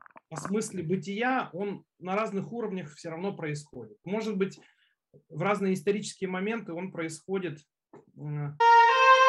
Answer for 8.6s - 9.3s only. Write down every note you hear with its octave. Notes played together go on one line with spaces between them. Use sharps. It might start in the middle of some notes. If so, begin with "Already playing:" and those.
Already playing: A#4
C5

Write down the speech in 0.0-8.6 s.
о смысле бытия, он на разных уровнях все равно происходит. Может быть, в разные исторические моменты он происходит э,